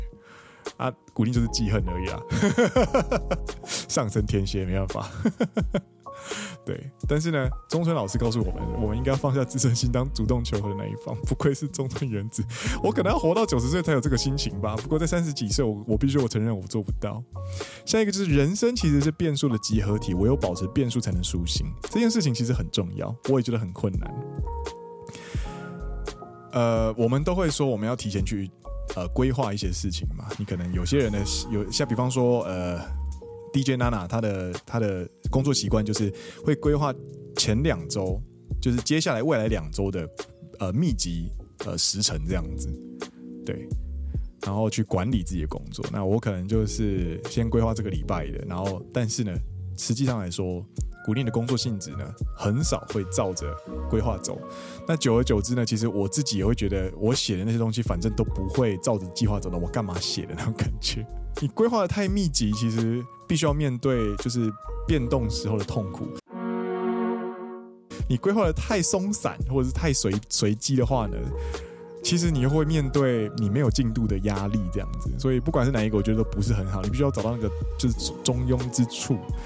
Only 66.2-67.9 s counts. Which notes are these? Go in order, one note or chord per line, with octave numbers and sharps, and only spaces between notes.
F#3 A#3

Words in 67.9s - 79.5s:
你规划的太松散，或者是太随随机的话呢，其实你又会面对你没有进度的压力，这样子。所以不管是哪一个，我觉得都不是很好。你必须要找到那个就是中庸之处。